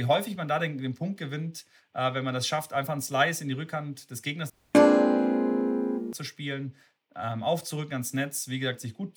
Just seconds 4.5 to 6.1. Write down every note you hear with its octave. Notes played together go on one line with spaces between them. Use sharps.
G#3 A#3 C4 D4 F4 G#4 B4